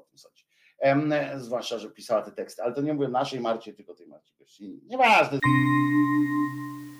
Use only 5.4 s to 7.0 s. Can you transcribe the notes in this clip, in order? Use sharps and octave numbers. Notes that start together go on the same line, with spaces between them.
C3 D4 C6 A#6